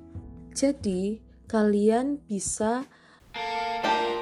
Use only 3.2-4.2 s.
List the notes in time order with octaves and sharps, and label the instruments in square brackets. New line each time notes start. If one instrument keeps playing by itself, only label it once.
[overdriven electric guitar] A#3 [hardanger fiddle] A4
[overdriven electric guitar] A#2 [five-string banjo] A3 D4 G4 [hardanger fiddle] A#4 A#5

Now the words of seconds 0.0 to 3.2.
Jadi kalian bisa